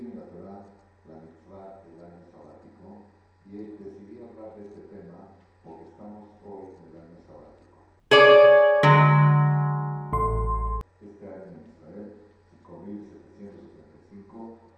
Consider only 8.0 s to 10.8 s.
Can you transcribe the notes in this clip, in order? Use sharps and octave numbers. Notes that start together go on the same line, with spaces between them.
G#4 C#5 D5
D3 F#3 G#3
A1 C6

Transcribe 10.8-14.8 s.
Este año en Israel, 5775,